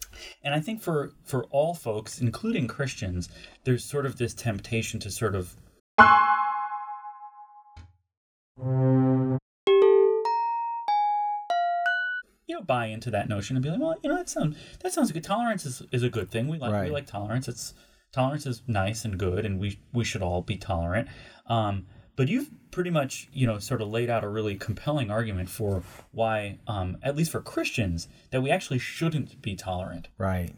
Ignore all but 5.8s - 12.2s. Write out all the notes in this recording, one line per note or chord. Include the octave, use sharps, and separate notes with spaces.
G#5 C6 C#6 E6 F#6
C3
G4
A4
A#5
G#5
F5
F#6